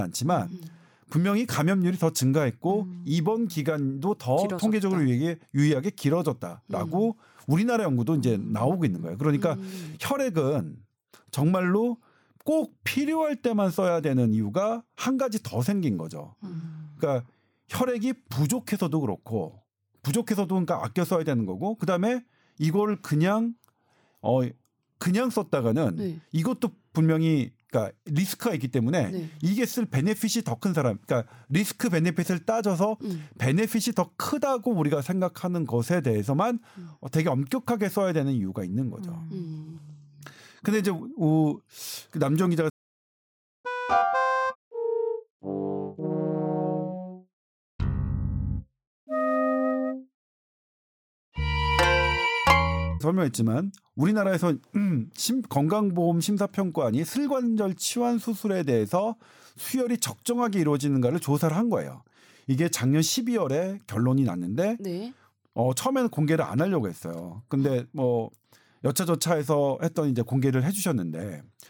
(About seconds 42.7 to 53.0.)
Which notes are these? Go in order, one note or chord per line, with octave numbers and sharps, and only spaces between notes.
B4
F5 G5 D6
C5
A4 A#4
G2 D3
D#3 F#3
F#1 C2
C4 D#5
D2 A#4 B5 D7
F3 C5
E2 C#4 C6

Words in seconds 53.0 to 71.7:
설명했지만 우리나라에서 음, 심, 건강보험 심사평가원이 슬관절 치환 수술에 대해서 수혈이 적정하게 이루어지는가를 조사를 한 거예요. 이게 작년 12월에 결론이 났는데 네. 어, 처음에는 공개를 안 하려고 했어요. 근데 뭐 여차저차해서 했더니 이제 공개를 해주셨는데